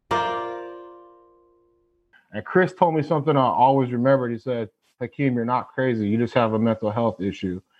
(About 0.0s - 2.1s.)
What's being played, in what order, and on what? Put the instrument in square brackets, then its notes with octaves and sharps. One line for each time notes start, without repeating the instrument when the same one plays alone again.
[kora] F4 A#4 C5 D5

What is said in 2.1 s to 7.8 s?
And Chris told me something I always remembered. He said, Hakeem, you're not crazy. You just have a mental health issue.